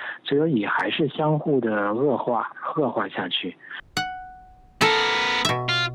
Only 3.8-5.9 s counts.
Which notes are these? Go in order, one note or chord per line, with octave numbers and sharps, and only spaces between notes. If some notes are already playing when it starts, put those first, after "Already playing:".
F#5
B3 A4 A#4 A5
B2 E5
F4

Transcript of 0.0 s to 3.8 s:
所以也还是相互的恶化恶化下去。